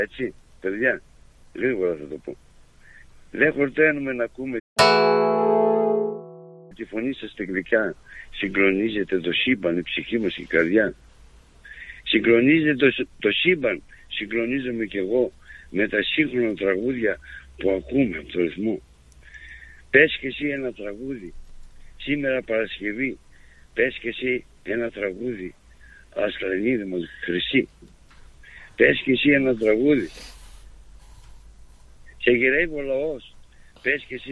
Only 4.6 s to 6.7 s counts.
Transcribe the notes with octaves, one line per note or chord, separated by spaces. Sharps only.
E3 A3 E4 F#4 G#4